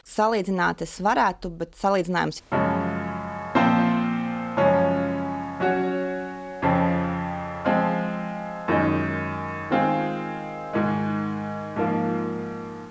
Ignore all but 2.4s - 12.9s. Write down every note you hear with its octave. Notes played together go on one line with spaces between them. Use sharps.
F#2 C#3 F3 G#3
A#2 F3 C4 F4 C5
F#2 C#3 F3 G#3 C#4
F#3 C#4 F#4 C#5
F2 C#3 F3 C4
F3 G#3 C4 F4
F#2 D#3 G#3 D#4
D#3 G#3 C4 F4 G#4
G#2 D#3 G#3
G#2 F3 A#3 F4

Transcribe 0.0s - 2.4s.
Salīdzināt es varētu, bet salīdzinājums